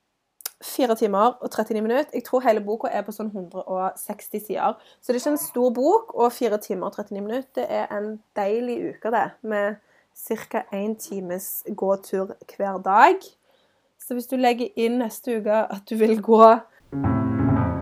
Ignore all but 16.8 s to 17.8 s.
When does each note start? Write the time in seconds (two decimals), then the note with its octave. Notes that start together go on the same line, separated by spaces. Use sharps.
16.92 C#3
17.04 A2 C3
17.38 A#2 C#3
17.48 A2 C3
17.56 F2